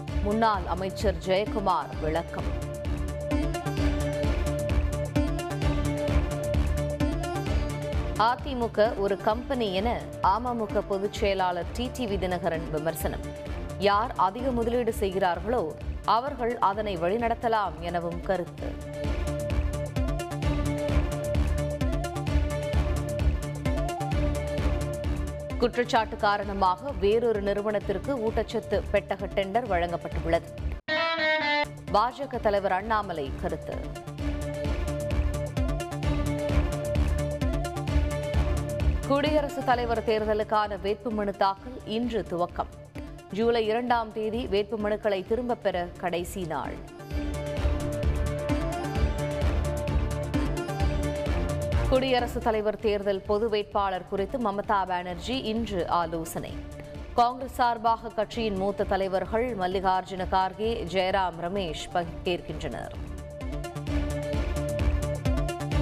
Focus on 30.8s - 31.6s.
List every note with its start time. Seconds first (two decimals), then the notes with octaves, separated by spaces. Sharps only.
30.89 D#4
30.97 E4
31.19 D#4
31.41 D4